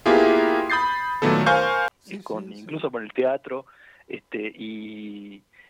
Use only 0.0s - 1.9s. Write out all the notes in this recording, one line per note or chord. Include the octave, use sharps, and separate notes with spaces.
A#3 B3 E4 F4 G4 G#4
B5 D#6 G6 A6 C7
A#2 D#3 F#3 A3 B3 A4
A#4 C5 F5 G#5 C#6 G6